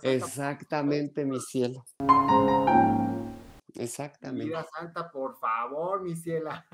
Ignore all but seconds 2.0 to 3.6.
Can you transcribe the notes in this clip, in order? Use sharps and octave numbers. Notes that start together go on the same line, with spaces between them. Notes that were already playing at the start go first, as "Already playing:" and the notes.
Already playing: C#3
C6
C#3 G#3 C4 A#5
A#5
G#2 F3 A#3 C#4 G5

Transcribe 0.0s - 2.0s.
Exactamente, mi cielo.